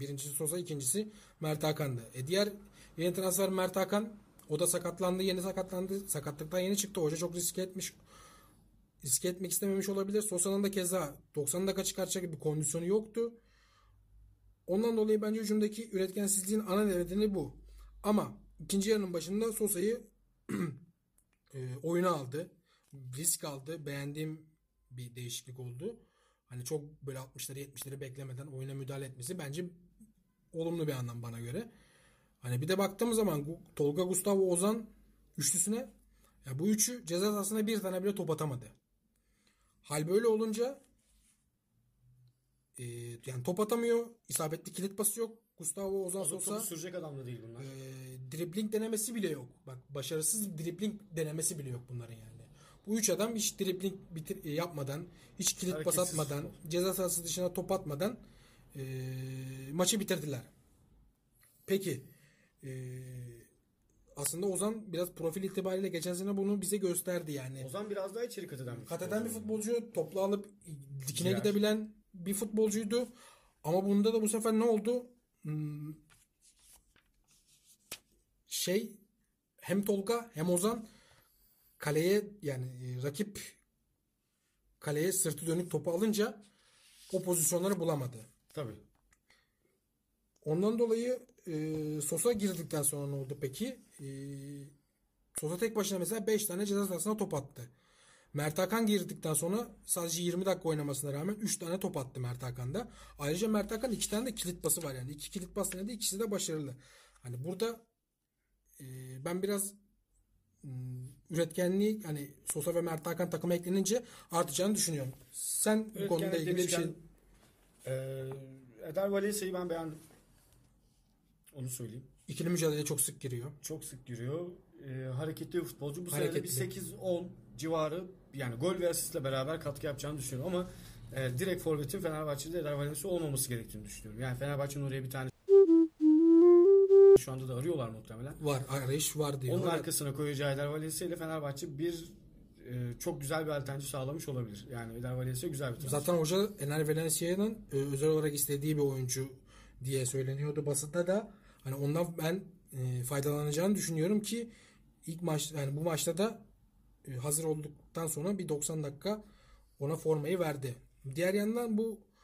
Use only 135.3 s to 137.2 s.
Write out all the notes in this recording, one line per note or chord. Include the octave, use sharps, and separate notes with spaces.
G4
E4
D#4
E4
F4
G4
G4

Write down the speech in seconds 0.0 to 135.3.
Birincisi Sosa, ikincisi Mert Hakan'dı. E, diğer yeni transfer Mert Hakan o da sakatlandı, yeni sakatlandı. Sakatlıktan yeni çıktı. Hoca çok riske etmiş. Riske etmek istememiş olabilir. Sosa'nın da keza 90 dakika çıkartacak bir kondisyonu yoktu. Ondan dolayı bence hücumdaki üretkensizliğin ana nedeni bu. Ama ikinci yarının başında Sosa'yı e, oyuna aldı. Risk aldı. Beğendiğim bir değişiklik oldu. Hani çok böyle 60'ları 70'leri beklemeden oyuna müdahale etmesi bence olumlu bir anlam bana göre. Hani bir de baktığımız zaman Tolga Gustavo Ozan üçlüsüne ya bu üçü ceza sahasına bir tane bile top atamadı. Hal böyle olunca e, yani top atamıyor. isabetli kilit pası yok. Gustavo Ozan Topu Sosa sürecek adam da değil bunlar. e, dribling denemesi bile yok. Bak başarısız dribling denemesi bile yok bunların yani. Bu üç adam hiç dribling bitir, e, yapmadan, hiç kilit pas Hareketsiz atmadan, ceza sahası dışına top atmadan e, maçı bitirdiler. Peki e, aslında Ozan biraz profil itibariyle geçen sene bunu bize gösterdi yani. Ozan biraz daha içeri kat eden bir Kat eden bir futbolcu, toplu alıp dikine Girer. gidebilen bir futbolcuydu. Ama bunda da bu sefer ne oldu? Hmm, Şey hem Tolga hem Ozan kaleye yani e, rakip kaleye sırtı dönük topu alınca o pozisyonları bulamadı. Tabii. Ondan dolayı e, Sosa girdikten sonra ne oldu peki? E, Sosa tek başına mesela 5 tane ceza sahasına top attı. Mert Hakan girdikten sonra sadece 20 dakika oynamasına rağmen 3 tane top attı Mert Hakan'da. Ayrıca Mert Hakan 2 tane de kilit pası var yani. 2 kilit pas denedi ikisi de başarılı. Hani burada e, ben biraz üretkenliği hani Sosa ve Mert Hakan takıma eklenince artacağını düşünüyorum. Sen bu konuda ilgili bir şey e, Eder Valencia'yı ben beğendim. Onu söyleyeyim. ikili mücadeleye çok sık giriyor. Çok sık giriyor. E, hareketli bir futbolcu. Bu sene de bir Hareketli. 8-10 civarı yani gol ve asistle beraber katkı yapacağını düşünüyorum ama e, direkt forvetin Fenerbahçe'de Eder Valencia olmaması gerektiğini düşünüyorum. Yani Fenerbahçe'nin oraya bir tane